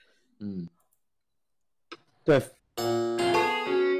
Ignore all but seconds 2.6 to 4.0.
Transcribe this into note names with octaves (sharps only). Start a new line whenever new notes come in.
A#2 F#5
F2 C3 F4 G#4
B3 G#4 A4 A5 C#6
C#4 F#4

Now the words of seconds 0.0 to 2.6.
嗯。对，